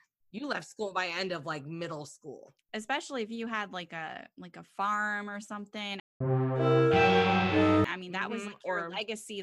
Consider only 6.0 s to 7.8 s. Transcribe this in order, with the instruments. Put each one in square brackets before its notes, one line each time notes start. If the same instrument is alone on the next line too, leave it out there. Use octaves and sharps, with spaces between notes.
[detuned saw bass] C3
[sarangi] E4 [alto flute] A#4
[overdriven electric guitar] G2 E5 [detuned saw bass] F#3 [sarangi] G5
[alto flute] D#4 [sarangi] A4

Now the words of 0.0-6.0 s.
you left school by end of like middle school Especially if you had like a like a farm or something.